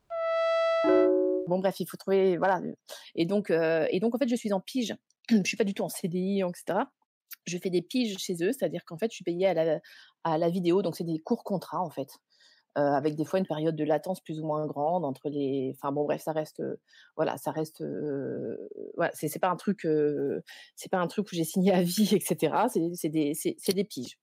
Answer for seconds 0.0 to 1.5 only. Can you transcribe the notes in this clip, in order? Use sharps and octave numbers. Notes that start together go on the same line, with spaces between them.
E5
D#4 F#4 C#5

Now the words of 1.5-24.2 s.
bon, bref, il faut trouver voilà. Et donc, et donc en fait, je suis en pige. je suis pas du tout en CDI, etc. Je fais des piges chez eux, c'est-à-dire qu'en fait, je suis payée à la, à la vidéo. Donc c'est des courts contrats en fait. Euh, avec des fois une période de latence plus ou moins grande entre les. Enfin bon, bref, ça reste, euh, voilà, ça reste, euh, voilà, c'est pas un truc, c'est pas un truc où j'ai signé à vie, etc. C'est des, c'est des piges,